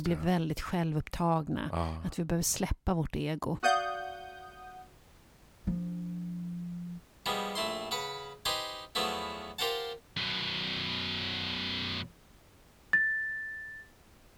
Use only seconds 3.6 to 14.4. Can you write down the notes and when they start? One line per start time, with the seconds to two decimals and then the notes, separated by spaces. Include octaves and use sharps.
3.63 F#4 D5 F5 F#5 D#6 G6
5.67 F3 D4
7.26 F3 G3 G#3 B3
7.55 A#1 A3 E4 C6
7.91 C#3 B4 F#5 B5
8.45 D#4 G4 B4 C5 G#5 C6
8.95 E2 F3 F#3 A3 B3 E4
9.58 F4 G4 A#4 C5 F#5 A5
10.17 F#2 B2
12.93 A6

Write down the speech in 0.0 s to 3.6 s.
blir det. väldigt självupptagna. ja, Att vi behöver släppa vårt ego.